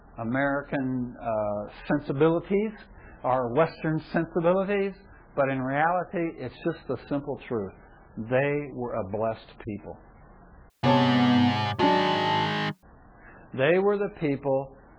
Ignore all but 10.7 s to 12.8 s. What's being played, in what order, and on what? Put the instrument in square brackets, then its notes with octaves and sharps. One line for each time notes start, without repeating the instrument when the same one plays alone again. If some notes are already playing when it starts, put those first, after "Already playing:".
[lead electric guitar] G#2 [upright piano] C3 C#5 A5 [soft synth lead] B3
[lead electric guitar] D#3 G#3 [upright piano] F#3 D4 [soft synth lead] A5